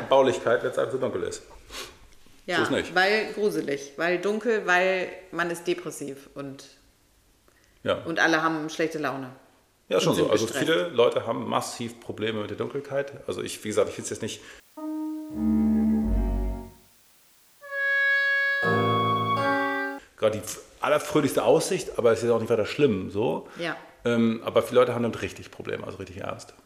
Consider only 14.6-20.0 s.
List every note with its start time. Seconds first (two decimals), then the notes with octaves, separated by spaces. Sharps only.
14.77 D#4
15.32 D2
16.04 G1 F#2 A#3
17.64 C#5
18.63 A1 A#2 C#6
19.37 C#4 G4